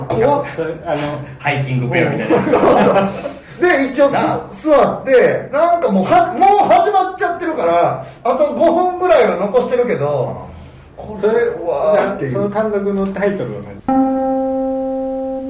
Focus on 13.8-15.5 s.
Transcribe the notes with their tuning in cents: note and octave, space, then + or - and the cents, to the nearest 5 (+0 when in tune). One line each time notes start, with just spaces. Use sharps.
C4 +20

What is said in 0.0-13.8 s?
怖っあのハイキングペアみたいな。そうそ うで一応す座ってなんかもうはもう始まっちゃってるからあと5分ぐらいは残してるけど それわーっていうその単独のタイトルは